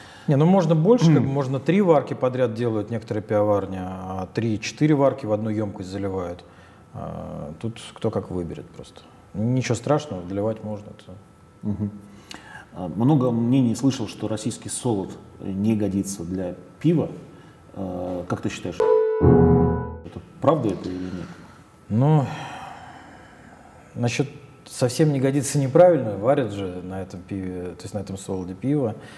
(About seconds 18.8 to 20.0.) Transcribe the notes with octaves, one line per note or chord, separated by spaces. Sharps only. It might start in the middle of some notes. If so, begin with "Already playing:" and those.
Already playing: A4 B4
F1 E2 B2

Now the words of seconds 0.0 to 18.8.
Не, ну можно больше, как бы, можно три варки подряд делают некоторые пивоварни, а три-четыре варки в одну емкость заливают. А, тут кто как выберет просто. Ничего страшного, доливать можно. Это... Угу. Много мнений слышал, что российский солод не годится для пива. А, как ты считаешь,